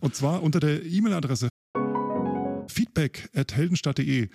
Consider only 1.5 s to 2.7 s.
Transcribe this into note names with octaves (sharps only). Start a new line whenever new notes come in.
C#3 G#3 B3 C#6
B5
D#5
F#2 C#3 G#3 B3 F#5
G#5
F#5
C#5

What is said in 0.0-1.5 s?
Und zwar unter der E-Mail-Adresse